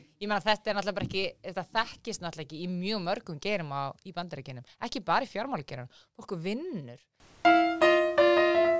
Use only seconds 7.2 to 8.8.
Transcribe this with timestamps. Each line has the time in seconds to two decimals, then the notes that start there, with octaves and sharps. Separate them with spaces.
7.45 E4 F5
7.81 F4 D#5
8.18 F4 D5
8.37 D#5
8.55 E5
8.65 E5